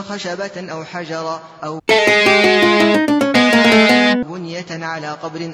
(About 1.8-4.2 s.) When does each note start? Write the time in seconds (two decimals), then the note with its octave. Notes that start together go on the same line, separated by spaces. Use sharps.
1.89 A3 A4
1.98 G#3
2.07 G#4
2.26 G4
2.44 F#4
2.62 F4
2.80 E4
2.94 D#4
3.08 D4
3.21 C#4
3.35 G#3 B3
3.53 A#3
3.64 A#3
3.72 A3
3.89 B3